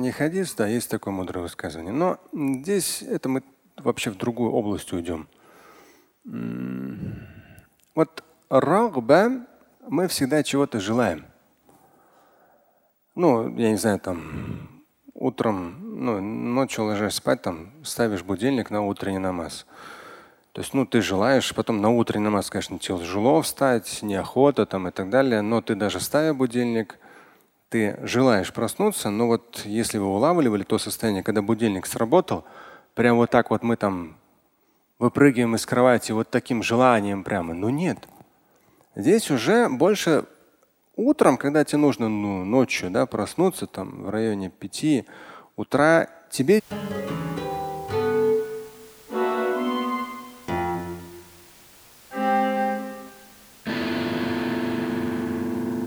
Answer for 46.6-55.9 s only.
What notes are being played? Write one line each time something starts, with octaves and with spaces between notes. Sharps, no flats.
D3 G#3
C#4 G#4
D2 C#3 E3
D#2 G4 B4
C#3 B3 A4
A#3 D4 F#4 B4 E5
B3 C6
F2
G#3 C4 G4
A3 B3 D4 E4 F4